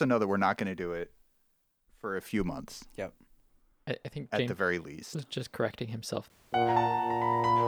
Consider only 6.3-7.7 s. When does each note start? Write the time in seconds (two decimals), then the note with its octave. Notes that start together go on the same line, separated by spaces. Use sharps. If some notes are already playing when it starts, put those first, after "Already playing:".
6.54 A#2 F#5
6.69 A#5
6.76 A5
6.99 A#2
7.10 A#5
7.22 B5
7.33 A#5
7.44 B5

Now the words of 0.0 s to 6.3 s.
know that we're not gonna do it for a few months Yep. I, I think at the very least. was just correcting himself